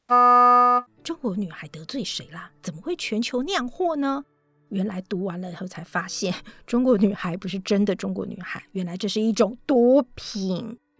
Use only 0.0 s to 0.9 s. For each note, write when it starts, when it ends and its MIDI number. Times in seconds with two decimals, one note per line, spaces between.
0.10 0.77 59